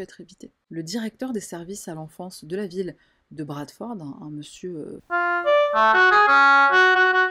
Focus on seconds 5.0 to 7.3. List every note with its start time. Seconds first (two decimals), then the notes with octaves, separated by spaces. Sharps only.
5.11 F4
5.46 D5
5.75 A3
5.94 F#4
6.11 G#4
6.28 C#4
6.72 F#4
6.95 F#4
7.14 F#4